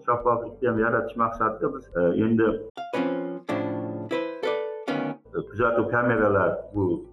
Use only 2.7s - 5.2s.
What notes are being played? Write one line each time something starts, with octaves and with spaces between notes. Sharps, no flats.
F5
F3 F#3 C4 C#4 B4
A2 C#3 F3 D4 E4
E4 B4 C5
A4 B4 D5
D2 D#3 B3 C#4 F5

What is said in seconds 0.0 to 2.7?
Shaffoflikni ham yaratish maqsadida biz e, endi